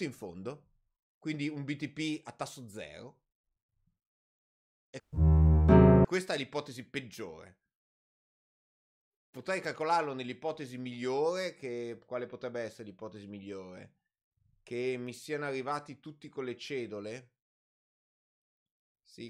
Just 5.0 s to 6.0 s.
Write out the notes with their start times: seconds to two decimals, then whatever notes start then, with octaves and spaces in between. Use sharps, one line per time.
5.15 D#2
5.68 F#2 C3 G#4